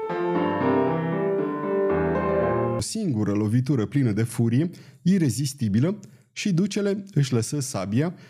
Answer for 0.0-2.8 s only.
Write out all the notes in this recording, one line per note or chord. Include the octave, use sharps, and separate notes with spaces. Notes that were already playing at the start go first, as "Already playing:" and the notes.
Already playing: A4
F3
G2
C3 A#4
E3
G3
D3
G3
E2
G3 C5
D5
A#2 C5